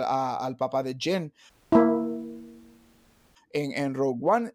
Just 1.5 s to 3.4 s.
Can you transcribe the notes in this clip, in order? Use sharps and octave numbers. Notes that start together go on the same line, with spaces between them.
A#3 E4